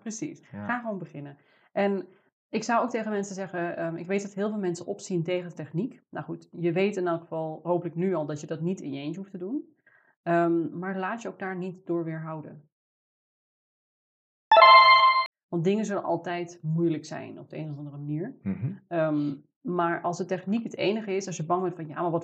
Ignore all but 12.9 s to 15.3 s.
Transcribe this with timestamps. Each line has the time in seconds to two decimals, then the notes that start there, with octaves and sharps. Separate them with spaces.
14.52 A5
14.57 E5
14.62 C6